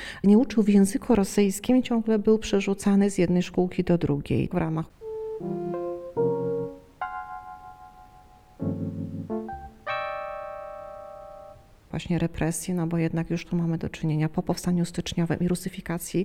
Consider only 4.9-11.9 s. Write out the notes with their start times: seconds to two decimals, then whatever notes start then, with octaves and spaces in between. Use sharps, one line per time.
5.02 A4
5.40 E3 G3 F4
5.74 C5
6.17 C3 F3 C#4 A#4
7.01 F#5 G#5 C6 F6
8.60 G2 D#3 F3 A3 C4 C#4
9.30 A3 F4
9.49 C#2 G5
9.87 D5 D#5 G5 C#6 E6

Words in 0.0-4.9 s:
nie uczył w języku rosyjskim, ciągle był przerzucany z jednej szkółki do drugiej w ramach